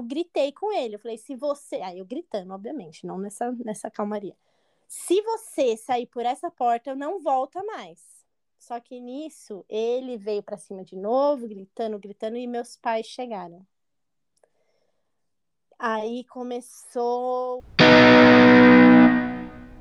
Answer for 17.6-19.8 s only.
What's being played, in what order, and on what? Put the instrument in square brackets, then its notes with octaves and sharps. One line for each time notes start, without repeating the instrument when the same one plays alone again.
[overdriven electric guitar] B3 D#4